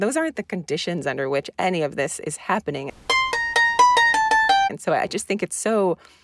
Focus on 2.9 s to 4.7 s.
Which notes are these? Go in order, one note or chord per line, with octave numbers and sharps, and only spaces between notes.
C6
A#5
A#5
B5
A#5
A5
A5
G5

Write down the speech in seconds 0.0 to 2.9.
Those aren't the conditions under which any of this is happening.